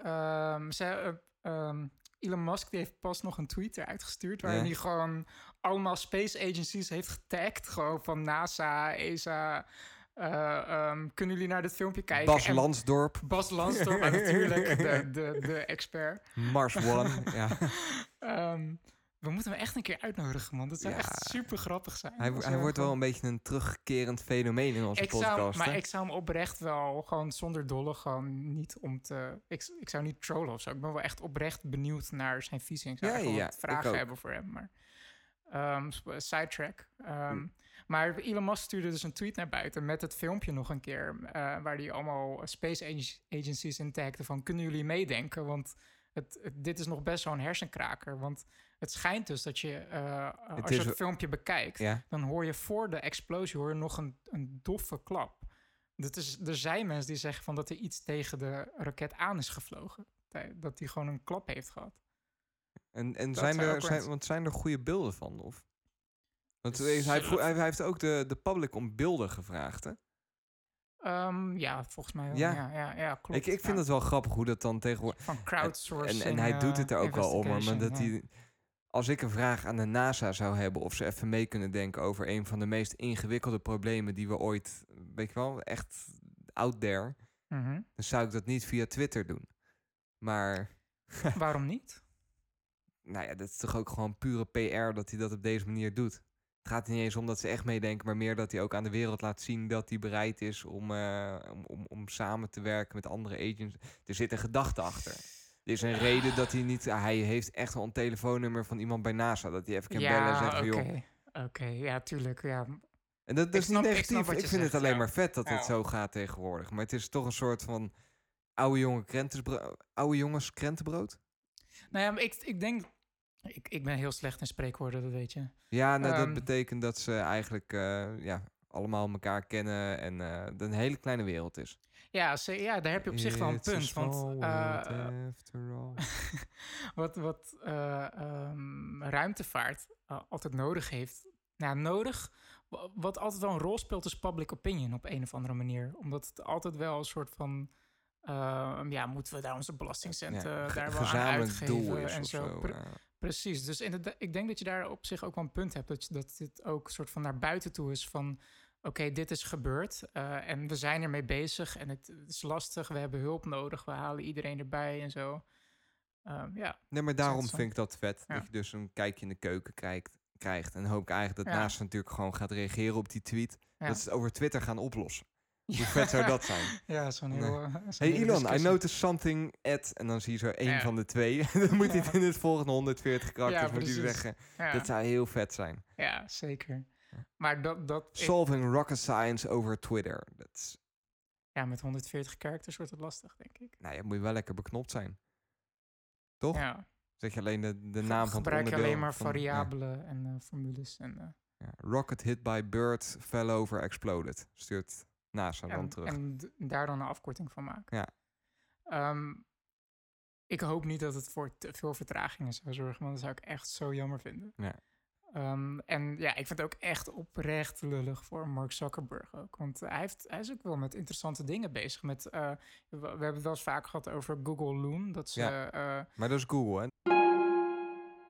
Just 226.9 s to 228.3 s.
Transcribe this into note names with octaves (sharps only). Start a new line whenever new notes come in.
F4 G#5